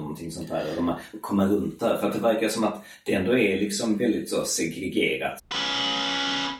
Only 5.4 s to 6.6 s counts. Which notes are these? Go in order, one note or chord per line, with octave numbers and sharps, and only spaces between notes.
C#4 B4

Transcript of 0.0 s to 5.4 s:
någonting sånt där. Och man kommer runt där. För att det verkar som att det ändå är liksom väldigt så segregerat.